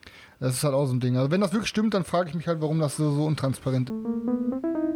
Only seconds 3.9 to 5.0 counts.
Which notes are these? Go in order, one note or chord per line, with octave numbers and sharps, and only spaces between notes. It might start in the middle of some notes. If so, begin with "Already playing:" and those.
Already playing: A3
A#3
B3
C4
E4
D#4